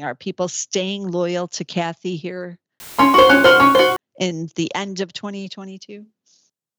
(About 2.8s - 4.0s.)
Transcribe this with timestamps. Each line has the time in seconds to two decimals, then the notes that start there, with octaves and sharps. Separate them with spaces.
2.99 C#4 C6
3.14 F#4 C5 C#6
3.29 C#4 F#6
3.44 F#4 C5 F6
3.60 C#4 C#6
3.75 F#4 C5